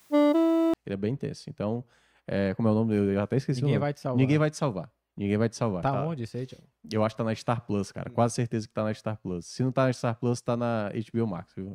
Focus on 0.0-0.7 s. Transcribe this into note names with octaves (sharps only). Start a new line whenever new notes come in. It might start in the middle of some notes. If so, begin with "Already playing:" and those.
D4
E4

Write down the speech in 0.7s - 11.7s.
Ele é bem tenso. Então, é, como é o nome dele? Eu até esqueci o Ninguém nome. vai te salvar. Ninguém vai te salvar. Ninguém vai te salvar. Tá onde isso aí, Thiago? Eu acho que tá na Star Plus, cara. Quase certeza que tá na Star Plus. Se não tá na Star Plus, tá na HBO Max, viu?